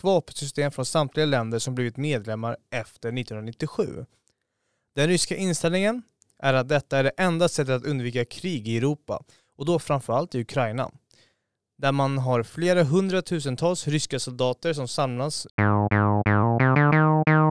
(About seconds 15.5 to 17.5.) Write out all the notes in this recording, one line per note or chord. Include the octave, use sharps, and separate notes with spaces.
G#2
G#2
G#2
A#2
C3
D3
D#3
D#3